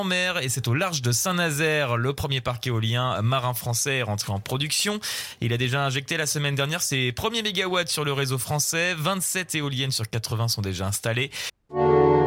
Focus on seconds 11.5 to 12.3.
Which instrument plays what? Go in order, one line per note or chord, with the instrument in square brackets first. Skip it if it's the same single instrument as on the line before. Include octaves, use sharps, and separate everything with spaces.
[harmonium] E2 D3 A#3 D4 F#4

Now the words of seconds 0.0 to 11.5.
mer et c'est au large de Saint-Nazaire. Le premier parc éolien marin français est rentré en production. Il a déjà injecté la semaine dernière ses premiers mégawatts sur le réseau français. 27 éoliennes éoliennes sur 80 sont déjà installées.